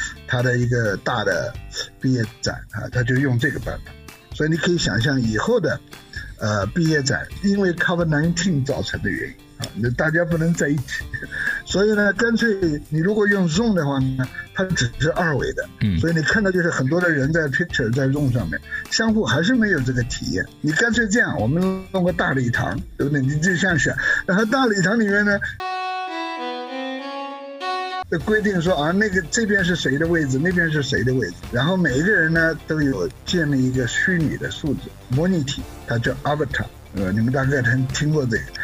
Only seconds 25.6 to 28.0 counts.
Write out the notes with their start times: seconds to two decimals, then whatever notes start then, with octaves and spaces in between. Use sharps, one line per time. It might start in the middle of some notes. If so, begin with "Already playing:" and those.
Already playing: F#4
26.09 E4
26.39 B3
26.69 C4
27.00 C#4
27.61 F#4